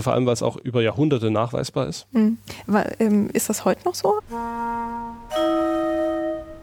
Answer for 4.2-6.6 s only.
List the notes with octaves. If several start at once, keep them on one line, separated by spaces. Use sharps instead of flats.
A#3
E4 D#5 F#5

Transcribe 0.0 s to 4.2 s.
vor allem, weil es auch über Jahrhunderte nachweisbar ist. Mhm. Aber, ähm, ist das heute noch so?